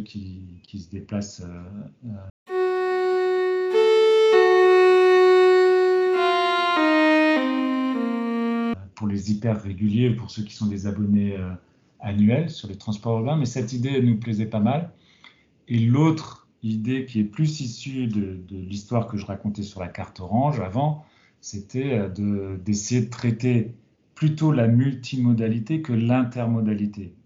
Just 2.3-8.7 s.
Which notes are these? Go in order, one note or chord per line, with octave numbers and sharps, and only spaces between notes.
F#4
A4
F#4
F4
D#4
C4
A#3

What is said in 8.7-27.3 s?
pour les hyper réguliers, pour ceux qui sont des abonnés annuels sur les transports urbains, mais cette idée nous plaisait pas mal. Et l'autre idée qui est plus issue de, de l'histoire que je racontais sur la carte orange avant, c'était euh, d'essayer de, traiter plutôt la multimodalité que l'intermodalité.